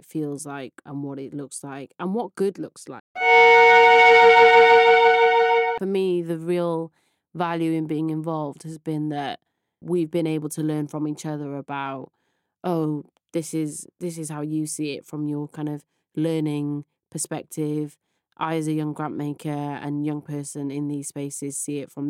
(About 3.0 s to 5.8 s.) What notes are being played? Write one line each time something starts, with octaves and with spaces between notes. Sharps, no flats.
A#4 F#5